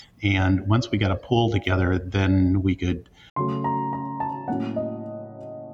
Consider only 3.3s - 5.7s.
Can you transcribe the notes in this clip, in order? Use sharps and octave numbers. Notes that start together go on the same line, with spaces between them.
C#3 F#3 A3 C6
A#5
A#5
A5
A2 F#3 A#3 C#4 F#5
D#5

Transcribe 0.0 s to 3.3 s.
And once we got a pool together, then we could